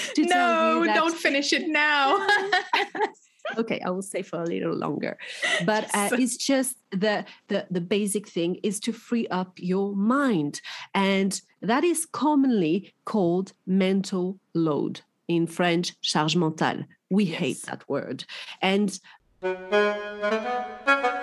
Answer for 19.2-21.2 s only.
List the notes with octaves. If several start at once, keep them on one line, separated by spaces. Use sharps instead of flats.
F#3
G#3
G#3
A3
B3
C#4
B3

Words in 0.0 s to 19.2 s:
no, tell you that, don't finish it now. okay i will stay for a little longer. But uh, it's just the, the the basic thing is to free up your mind. And that is commonly called mental load in french charge mentale. We yes. hate that word. And